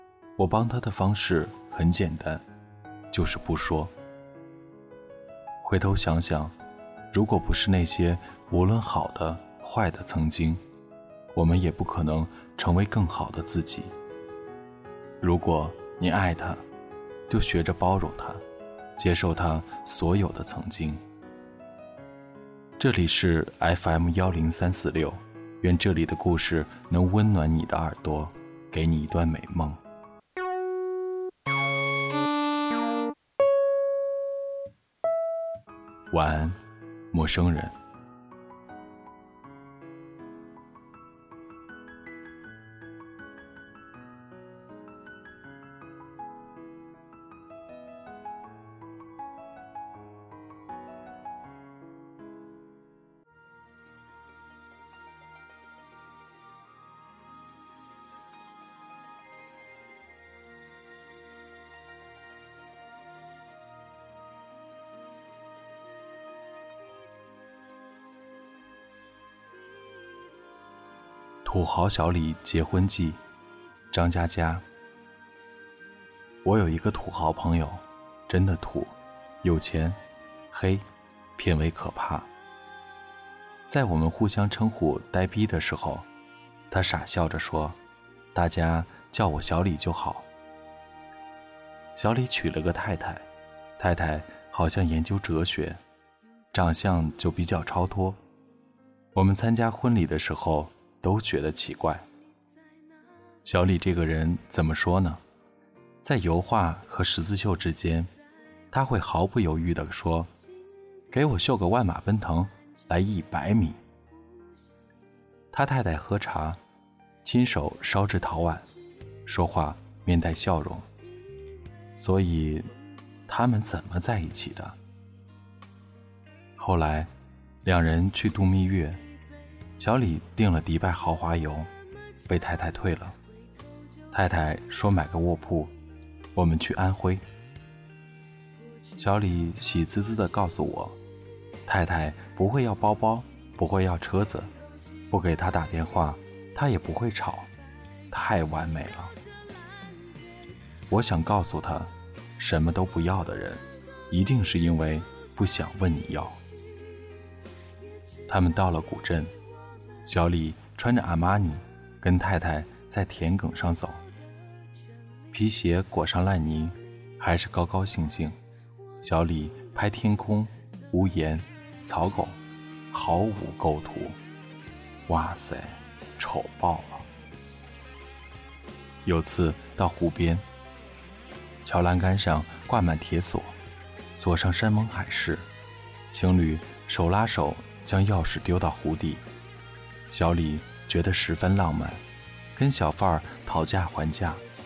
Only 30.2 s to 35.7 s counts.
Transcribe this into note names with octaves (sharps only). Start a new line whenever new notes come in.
F#4
C#3 C#6
D4
A#3
C#5
E5